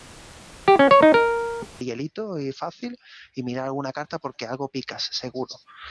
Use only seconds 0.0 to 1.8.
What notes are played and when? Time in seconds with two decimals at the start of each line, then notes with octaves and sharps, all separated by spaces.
0.68 G4
0.79 C#4
0.91 C#5
1.02 D#4
1.14 A#4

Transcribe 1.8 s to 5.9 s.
hielito y fácil y mirar alguna carta porque algo picas, seguro.